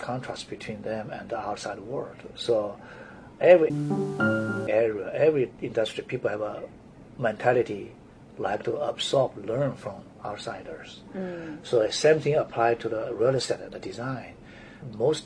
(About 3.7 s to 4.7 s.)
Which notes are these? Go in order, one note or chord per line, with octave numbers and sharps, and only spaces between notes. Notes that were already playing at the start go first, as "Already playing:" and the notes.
Already playing: D3
G3
A2 F6
G3